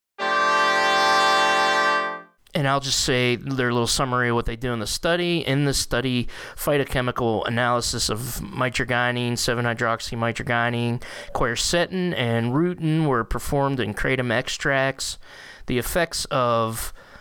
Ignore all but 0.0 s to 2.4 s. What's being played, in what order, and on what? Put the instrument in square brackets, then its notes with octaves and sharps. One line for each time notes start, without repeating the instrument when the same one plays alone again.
[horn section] F3 A3 D4 G4